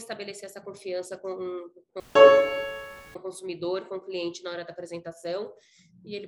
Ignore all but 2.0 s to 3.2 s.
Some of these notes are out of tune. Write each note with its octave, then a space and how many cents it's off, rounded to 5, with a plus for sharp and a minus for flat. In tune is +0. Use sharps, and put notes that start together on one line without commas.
A4 +0 C#5 +0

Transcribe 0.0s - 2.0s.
estabelecer essa confiança com, com